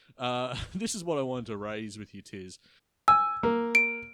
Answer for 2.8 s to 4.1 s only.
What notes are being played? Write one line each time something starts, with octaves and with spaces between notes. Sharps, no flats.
G#5 E6
A#3
D7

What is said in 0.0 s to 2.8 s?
Uh, this is what I wanted to raise with you, Tiz,